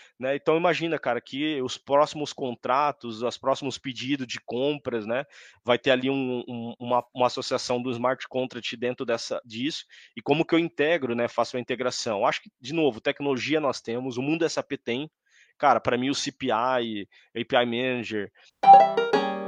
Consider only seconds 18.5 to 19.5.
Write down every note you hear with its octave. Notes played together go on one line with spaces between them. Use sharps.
E3 G3 G5
C#5
E5
A#4
G3 A#3 C#4 G#4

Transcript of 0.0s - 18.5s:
Né? Então, imagina, cara, que os próximos contratos, os próximos pedidos de compras, né, vai ter ali um, um, uma, uma associação do smart contract dentro dessa, disso. E como que eu integro, né, faço a integração? Acho que, de novo, tecnologia nós temos, o mundo SAP tem, cara, para mim o CPI, API Manager,